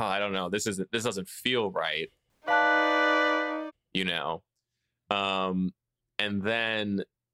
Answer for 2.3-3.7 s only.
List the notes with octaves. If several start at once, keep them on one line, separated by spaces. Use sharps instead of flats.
D#4 B4 D5 F5 A5 F#6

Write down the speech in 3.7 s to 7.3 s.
You know. Um, and then